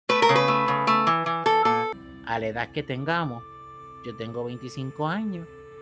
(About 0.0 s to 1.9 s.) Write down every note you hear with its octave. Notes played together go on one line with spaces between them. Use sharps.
A3 B4
A#4
C#3
B4
A3
C#3
A3
E3
E3
E3 A4
A#2 A4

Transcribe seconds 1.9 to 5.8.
a la edad que tengamos, yo tengo 25 años